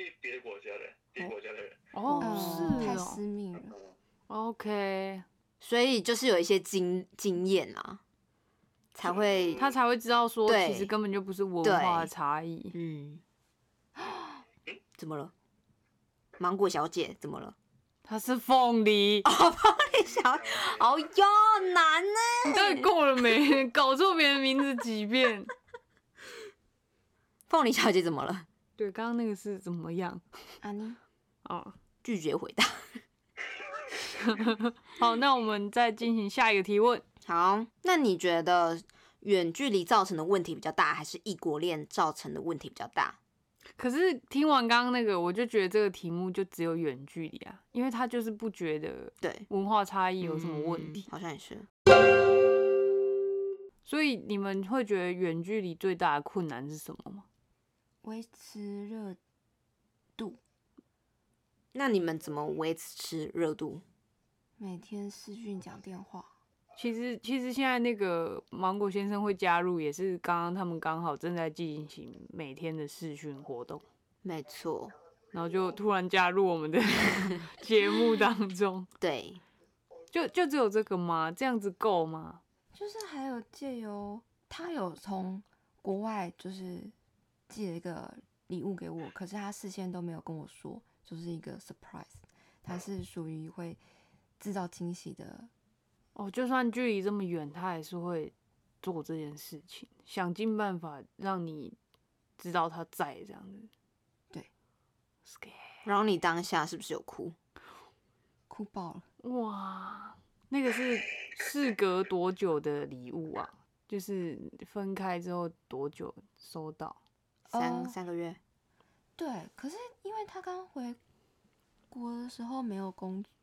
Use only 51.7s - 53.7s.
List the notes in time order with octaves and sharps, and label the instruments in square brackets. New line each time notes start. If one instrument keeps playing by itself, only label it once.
[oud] G4 C5 F5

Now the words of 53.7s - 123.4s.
所以你们会觉得远距离最大的困难是什么吗？维持热度，那你们怎么维持热度？每天视讯讲电话。其实，其实现在那个芒果先生会加入，也是刚刚他们刚好正在进行每天的试训活动，没错，然后就突然加入我们的节目当中。对，就就只有这个吗？这样子够吗？就是还有借由他有从国外就是寄了一个 礼物给我，可是他事先都没有跟我说，就是一个 surprise，他是属于会制造惊喜的。哦，就算距离这么远，他还是会做这件事情，想尽办法让你知道他在这样子。对然后你当下是不是有哭？哭爆了，哇，那个是事隔多久的礼物啊？就是分开之后多久收到？三、哦三个月，对，可是因为他刚回国的时候没有工